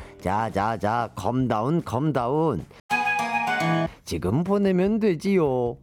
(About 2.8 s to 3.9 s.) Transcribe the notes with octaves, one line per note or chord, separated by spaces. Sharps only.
B3 G#5
G#5
A#3
G#5
G#3 F#5
E3